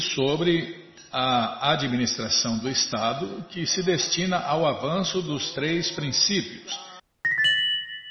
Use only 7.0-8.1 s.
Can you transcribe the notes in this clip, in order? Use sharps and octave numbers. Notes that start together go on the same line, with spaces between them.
A#6
B6
A6
F#7